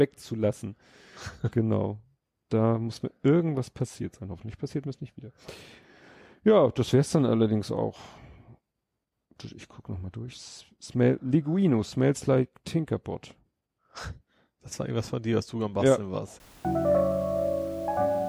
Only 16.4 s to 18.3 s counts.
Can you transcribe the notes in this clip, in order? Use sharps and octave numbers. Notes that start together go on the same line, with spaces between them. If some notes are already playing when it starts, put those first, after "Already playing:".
E2 C#3 F#3 C#4 E4 F#5
E5
D5
C#5 E5
G#5
G#2 F#3 C#4 D5 F#5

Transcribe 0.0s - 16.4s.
wegzulassen. genau. Da muss mir irgendwas passiert sein. Hoffentlich passiert mir es nicht wieder. Ja, das wär's dann allerdings auch. Ich guck noch mal durch. Smell, Liguino smells like Tinkerbot. Das war irgendwas von dir, was du am Basteln warst,